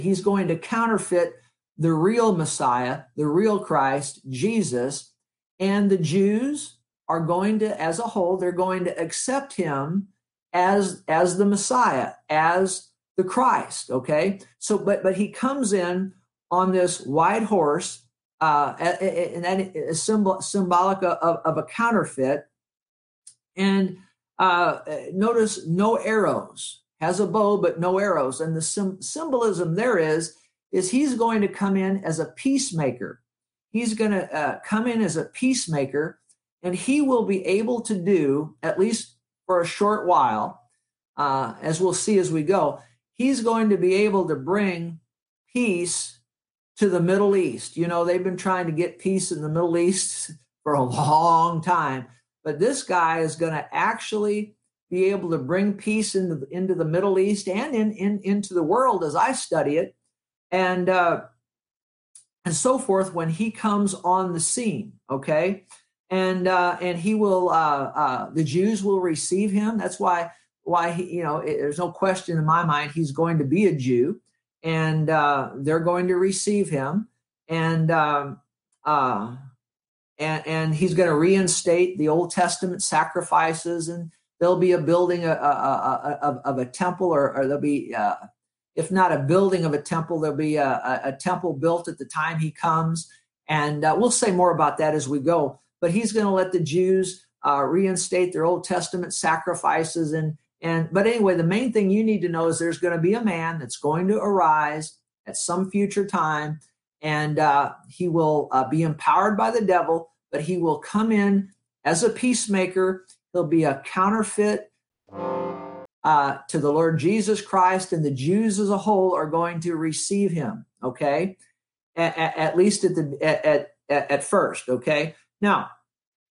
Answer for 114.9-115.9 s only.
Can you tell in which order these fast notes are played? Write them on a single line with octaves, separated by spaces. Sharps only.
G2 F3 C3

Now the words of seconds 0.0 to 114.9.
He's going to counterfeit the real Messiah, the real Christ, Jesus, and the Jews are going to, as a whole, they're going to accept him as as the Messiah, as the Christ. Okay, so but but he comes in on this white horse. uh, and that is symbol, symbolic of, of a counterfeit. And uh, notice no arrows, has a bow, but no arrows. And the sim- symbolism there is, is he's going to come in as a peacemaker. He's going to uh, come in as a peacemaker, and he will be able to do, at least for a short while, uh, as we'll see as we go, he's going to be able to bring peace to the Middle East. You know, they've been trying to get peace in the Middle East for a long time, but this guy is going to actually be able to bring peace into the, into the Middle East and in, in into the world as I study it, and uh, and so forth when he comes on the scene. Okay, and uh, and he will uh, uh, the Jews will receive him. That's why why he, you know it, there's no question in my mind he's going to be a Jew and uh, they're going to receive him, and um, uh, and and he's going to reinstate the Old Testament sacrifices, and there'll be a building a, a, a, of, a temple, or, or there'll be, uh, if not a building of a temple, there'll be a, a temple built at the time he comes, and uh, we'll say more about that as we go. But he's going to let the Jews uh, reinstate their Old Testament sacrifices and and but anyway, the main thing you need to know is there's going to be a man that's going to arise at some future time, and uh, he will uh, be empowered by the devil, but he will come in as a peacemaker. He'll be a counterfeit